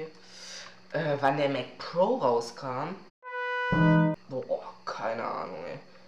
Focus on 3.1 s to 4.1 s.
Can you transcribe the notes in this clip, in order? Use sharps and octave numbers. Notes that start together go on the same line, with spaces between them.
B4
E3 G#3 D#4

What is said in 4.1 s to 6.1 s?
Boah, keine Ahnung, ey.